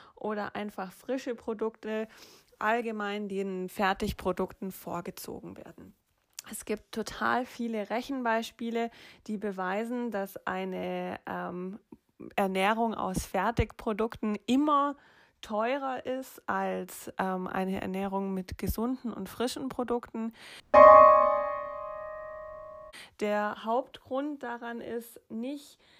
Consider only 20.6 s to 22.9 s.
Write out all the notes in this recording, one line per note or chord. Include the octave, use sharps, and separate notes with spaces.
D5 D#5 G#5 C6 C#6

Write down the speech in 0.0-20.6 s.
oder einfach frische Produkte allgemein den Fertigprodukten vorgezogen werden. Es gibt total viele Rechenbeispiele, die beweisen, dass eine ähm, Ernährung aus Fertigprodukten immer teurer ist als ähm, eine Ernährung mit gesunden und frischen Produkten.